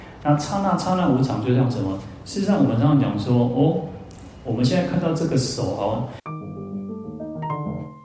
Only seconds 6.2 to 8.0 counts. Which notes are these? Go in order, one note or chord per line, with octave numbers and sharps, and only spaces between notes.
D#3 D6
G1
G3
G2
A3
D#2
D#4
D#3
A#5
D3 C6
F1